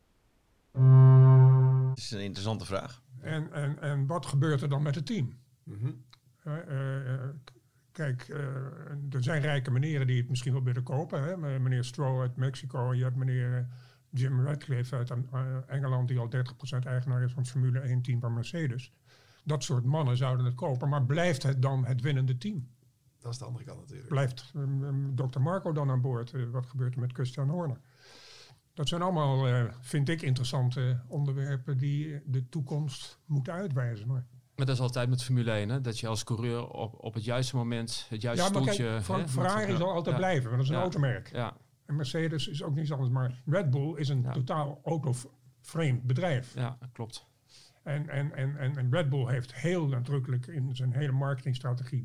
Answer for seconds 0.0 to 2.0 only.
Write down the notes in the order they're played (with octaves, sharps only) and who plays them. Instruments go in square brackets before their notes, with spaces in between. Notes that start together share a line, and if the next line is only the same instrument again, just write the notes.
[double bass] C3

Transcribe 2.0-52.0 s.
is een interessante vraag. En, en, en wat gebeurt er dan met het team? Mhm. Eh, eh, eh, kijk, eh, er zijn rijke meneren die het misschien wel willen kopen. Hè? Meneer Stroll uit Mexico. Je hebt meneer Jim Radcliffe uit eh, Engeland... die al 30% eigenaar is van het Formule 1 team van Mercedes. Dat soort mannen zouden het kopen. Maar blijft het dan het winnende team? Dat is de andere kant natuurlijk. Blijft um, um, Dr. Marco dan aan boord? Eh, wat gebeurt er met Christian Horner? Dat zijn allemaal, eh, vind ik, interessante onderwerpen die de toekomst moeten uitwijzen. Hoor. Maar dat is altijd met Formule 1, hè? dat je als coureur op, op het juiste moment het juiste Ja, maar stoeltje... kijk, Ferrari zal altijd ja. blijven, want dat is een Ja. automerk. Ja, En Mercedes is ook niets anders, maar Red Bull is een Ja. totaal auto-frame bedrijf. ja, klopt. En, en, en, en, en Red Bull heeft heel nadrukkelijk in zijn hele marketingstrategie